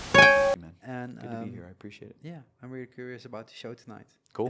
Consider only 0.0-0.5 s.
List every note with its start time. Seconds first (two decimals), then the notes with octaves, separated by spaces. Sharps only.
0.14 C#5
0.18 G#5
0.22 G5